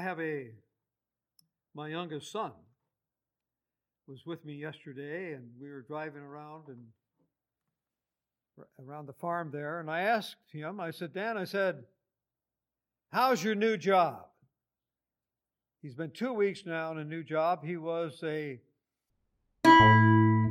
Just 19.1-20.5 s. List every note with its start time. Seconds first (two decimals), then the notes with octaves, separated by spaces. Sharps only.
19.65 E4
19.80 A2